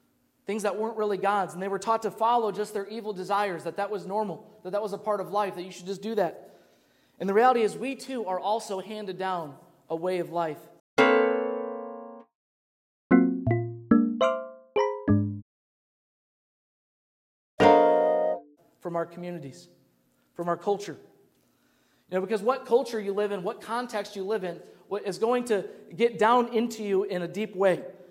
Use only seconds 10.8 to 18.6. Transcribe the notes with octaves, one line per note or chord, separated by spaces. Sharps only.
A#3 C4 A4 B4 C#5
F#3 A#3 C4 F4 F#4
A#2 F4
G#3 A#3 D4
C5 E5 C6 D6 F6
G#4 C5 A#5 B5
G#2 G#3 D4
F#3 B3 D4 A4 A#4 C5 D#5 F5